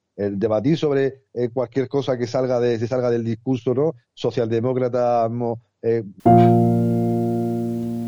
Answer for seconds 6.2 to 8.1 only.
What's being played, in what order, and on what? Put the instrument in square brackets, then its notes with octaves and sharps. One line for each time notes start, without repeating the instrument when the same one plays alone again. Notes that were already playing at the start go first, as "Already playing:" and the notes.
[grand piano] A#2 F3 F5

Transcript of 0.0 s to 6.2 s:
El debatir sobre eh, cualquier cosa que salga de, se salga del discurso no socialdemócrata